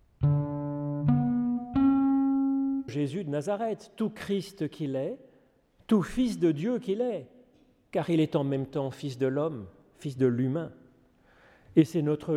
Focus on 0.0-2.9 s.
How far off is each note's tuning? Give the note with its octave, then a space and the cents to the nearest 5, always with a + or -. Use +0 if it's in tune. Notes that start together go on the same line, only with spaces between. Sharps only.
D3 -20
B3 -30
C#4 -35